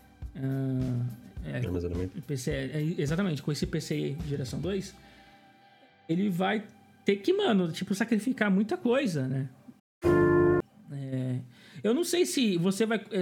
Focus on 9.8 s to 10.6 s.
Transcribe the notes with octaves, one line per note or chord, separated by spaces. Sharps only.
G1 F2 D3 F4